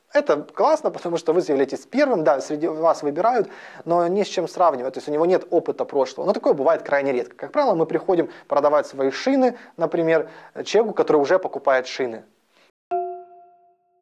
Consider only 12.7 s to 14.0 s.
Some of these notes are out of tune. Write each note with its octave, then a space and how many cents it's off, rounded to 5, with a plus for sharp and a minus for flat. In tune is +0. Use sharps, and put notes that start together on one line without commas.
F#4 -5 F5 +0